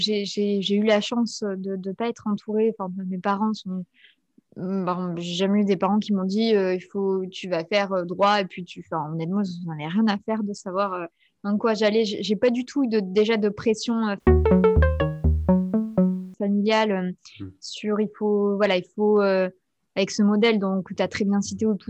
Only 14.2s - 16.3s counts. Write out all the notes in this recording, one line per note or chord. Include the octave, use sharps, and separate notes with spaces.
D#2 F#4
A4
F#3
A4
D#2
C5
D#3 C#5
D#2
F#3
A3
F#3